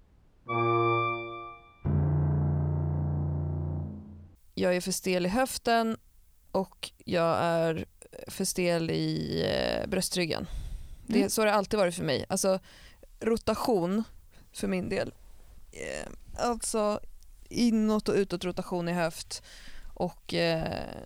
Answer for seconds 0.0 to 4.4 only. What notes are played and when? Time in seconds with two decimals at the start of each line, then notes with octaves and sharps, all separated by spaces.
0.49 A#2 D6
1.85 F2 D3 G#3